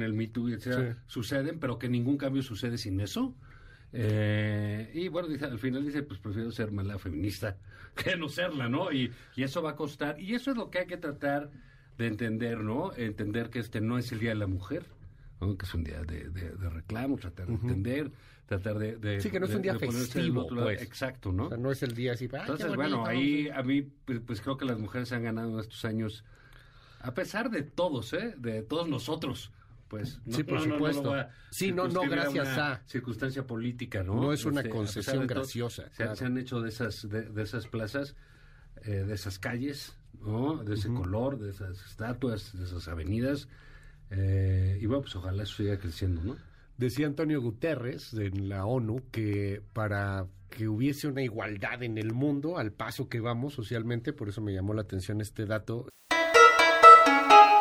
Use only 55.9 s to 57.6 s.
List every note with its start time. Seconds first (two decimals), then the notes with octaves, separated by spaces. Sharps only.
56.11 E4
56.34 A#4 E5
56.59 E4
56.83 A#4 E5
57.06 C#4
57.30 E4 G#4 D#5